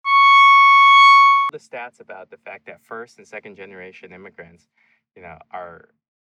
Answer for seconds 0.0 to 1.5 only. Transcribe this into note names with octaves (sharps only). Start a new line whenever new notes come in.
C#6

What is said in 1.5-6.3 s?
the stats about the fact that first and second generation immigrants, you know, are